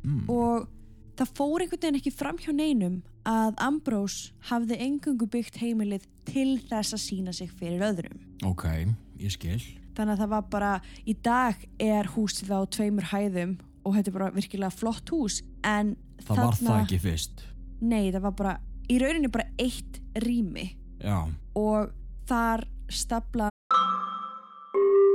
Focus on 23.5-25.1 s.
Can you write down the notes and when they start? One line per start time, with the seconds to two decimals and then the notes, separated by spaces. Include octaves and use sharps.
23.71 D6 E6
24.74 G4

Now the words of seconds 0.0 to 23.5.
Mm. og það fór einhvern veginn ekki fram hjá neinum að Ambrose hafði engungu byggt heimilið til þess að sína sig fyrir öðrum. Ok, ég skil. Þannig að það var bara, í dag er húsið á tveimur hæðum og þetta er bara virkilega flott hús en Það var það ekki fyrst. Nei, það var bara, í rauninni bara eitt rými Já, og þar staflaði